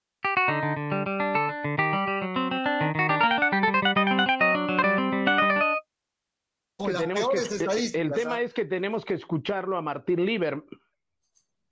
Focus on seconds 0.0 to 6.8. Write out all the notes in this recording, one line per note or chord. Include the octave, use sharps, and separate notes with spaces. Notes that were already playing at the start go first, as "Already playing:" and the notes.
G4
F#4
D3 D#4
D3
D3
G3
G3
D4
D3 A4
D4
D3
D#3 G4
G3
G3
F#3
C4
C4
D4
D#3
D#3 F#4
D4 G4
A#4
A#3
G5
D4 F#5
G3 G4
A4
G3
C5
G3 F#5
G3 D#5
G5
C4
F#5
C4 G5
F#3 D#5
D4
F#3
C5
G3 D5
C4
G3
D4 F#5
G3 D#5
D5
D4 D#5